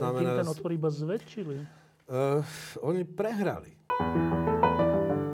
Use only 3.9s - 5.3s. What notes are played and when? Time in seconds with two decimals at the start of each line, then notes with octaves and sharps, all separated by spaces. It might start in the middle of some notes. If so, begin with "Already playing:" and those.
Already playing: B4
3.99 E2
4.15 E3
4.31 E2
4.47 A3 A4
4.63 E2 B4
4.79 E3 D5
4.94 G2
5.10 D3